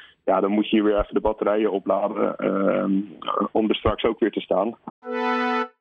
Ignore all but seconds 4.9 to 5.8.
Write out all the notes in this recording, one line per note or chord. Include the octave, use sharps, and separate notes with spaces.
B3 A4 B4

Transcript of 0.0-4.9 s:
Ja, dan moet je hier weer even de batterijen opladen ehm, om er straks ook weer te staan.